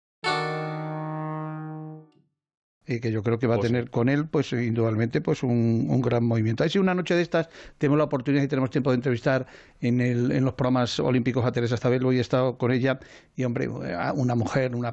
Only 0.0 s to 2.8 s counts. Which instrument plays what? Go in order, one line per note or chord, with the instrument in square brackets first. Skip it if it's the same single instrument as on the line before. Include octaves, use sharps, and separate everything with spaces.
[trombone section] D#3 [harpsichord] D4 F#4 A4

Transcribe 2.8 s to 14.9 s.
y que yo creo que va a tener con él, pues indudablemente, pues un, un gran movimiento. Ahí sí, una noche de estas tenemos la oportunidad y tenemos tiempo de entrevistar en, el, en los programas olímpicos a Teresa Stabelo y he estado con ella, y hombre, una mujer, una